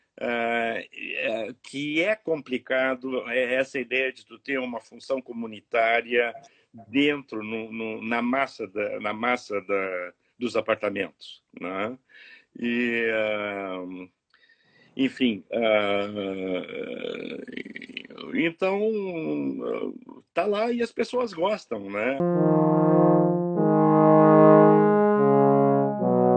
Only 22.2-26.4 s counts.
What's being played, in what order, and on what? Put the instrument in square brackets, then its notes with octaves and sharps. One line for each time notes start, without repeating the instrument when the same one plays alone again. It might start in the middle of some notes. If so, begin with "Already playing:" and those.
Already playing: [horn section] F3
[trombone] D#3
[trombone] D#3 [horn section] G#3
[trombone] C#3
[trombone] B2 [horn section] F#3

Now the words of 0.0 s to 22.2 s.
uh, que é complicado é essa ideia de tu ter uma função comunitária dentro, no, no, na massa, da, na massa da, dos apartamentos, né? E, uh, enfim, uh, então tá lá e as pessoas gostam, né?